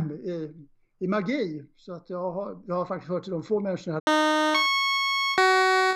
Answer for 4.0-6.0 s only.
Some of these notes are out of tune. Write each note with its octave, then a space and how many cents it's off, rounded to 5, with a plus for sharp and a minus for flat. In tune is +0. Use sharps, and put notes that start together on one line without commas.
D#4 -20
C#6 -15
F#4 +25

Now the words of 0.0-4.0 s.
i, i magi. Så att jag har, jag har faktiskt hört till de få människor i det här